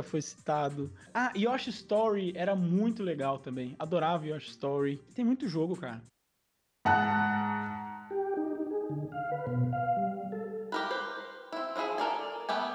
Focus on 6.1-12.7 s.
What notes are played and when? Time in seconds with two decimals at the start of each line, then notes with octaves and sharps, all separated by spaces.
6.85 G#2 F#5 A5 F#6
8.10 G4
8.37 D#4
8.55 D#4
8.71 G#4
8.90 D3
9.12 F5
9.32 B4
9.47 B2
9.73 F5
9.97 G3
10.32 A4
10.72 G4 A#4 B4
10.91 B4 C5
11.52 C4 E4
11.76 F3 D4 E4 G#4 E5
11.98 A4 A#4 D5 G#5
12.49 G3 A3 B3 G4 G#5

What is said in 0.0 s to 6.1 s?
foi citado. Ah, Yoshi Story era muito legal também. Adorava Yoshi Story. Tem muito jogo, cara.